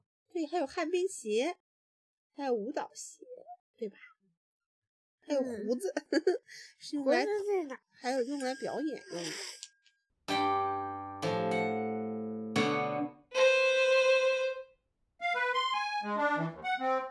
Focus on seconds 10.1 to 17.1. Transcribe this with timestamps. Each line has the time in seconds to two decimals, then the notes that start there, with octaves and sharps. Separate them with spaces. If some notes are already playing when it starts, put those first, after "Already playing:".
10.28 G2 G4 G5 B5
11.22 A2 F3
11.51 F#5
12.56 B2 D3 B3 C#5 F#5
13.34 B4 C5
15.21 F5
15.35 B4
15.54 C6
15.73 G#5
16.03 G#3
16.17 D4
16.36 E3
16.52 D#2
16.64 F#5
16.79 C4